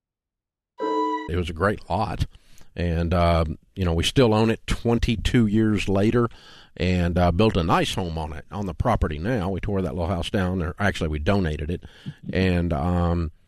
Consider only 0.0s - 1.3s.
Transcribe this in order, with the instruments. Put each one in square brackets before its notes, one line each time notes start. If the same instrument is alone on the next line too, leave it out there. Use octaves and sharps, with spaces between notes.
[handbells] D#4 A4 C5 [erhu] B5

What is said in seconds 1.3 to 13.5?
it was a great lot and uh, you know we still own it 22 years later and uh, built a nice home on it on the property now we tore that little house down or actually we donated it and um,